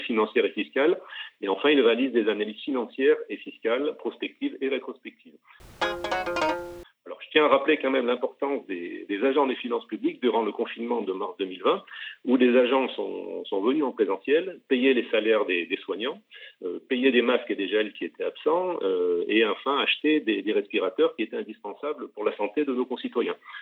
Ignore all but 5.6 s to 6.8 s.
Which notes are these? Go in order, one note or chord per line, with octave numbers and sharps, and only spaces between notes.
F3 G#3 G#4
G#3
F#3 F#4
F3
F4
D#3 D#4
F3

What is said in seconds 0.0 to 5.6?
financière et fiscale, et enfin ils réalisent des analyses financières et fiscales, prospectives et rétrospectives.